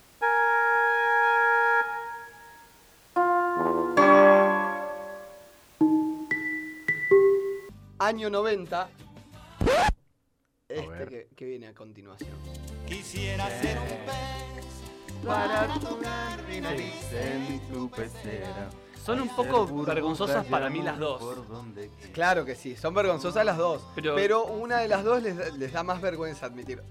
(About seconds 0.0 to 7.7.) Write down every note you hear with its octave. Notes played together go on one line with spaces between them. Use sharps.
A#4 G#5
F4
E2
G3 D4 C#5
D#4
B6
B6
G4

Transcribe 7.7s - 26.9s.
año 90. Este que, que viene a continuación. Quisiera ser un pez Para tocar mi nariz en tu pecera. Son un poco vergonzosas para mí las dos. Claro que sí, son vergonzosas las dos. Pero, Pero- una de las dos les, da- les da más vergüenza admitir.